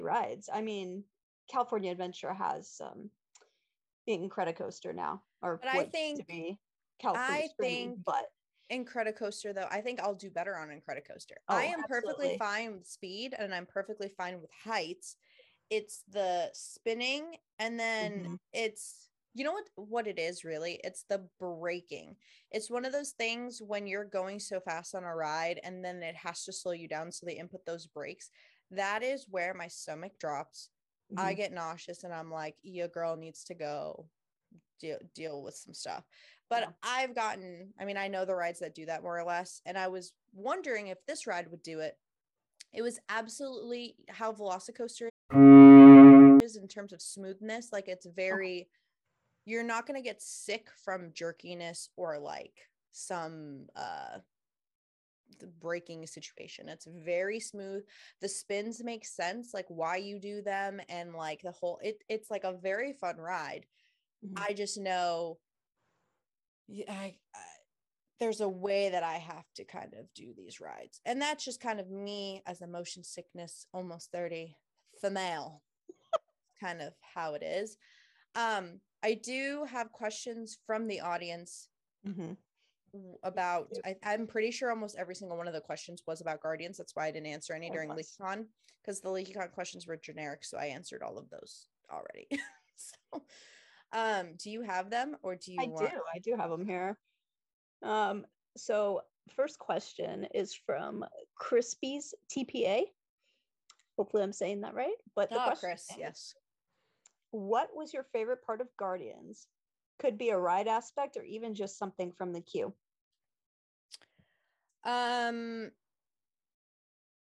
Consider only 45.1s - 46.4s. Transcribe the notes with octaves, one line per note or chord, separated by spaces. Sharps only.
C#3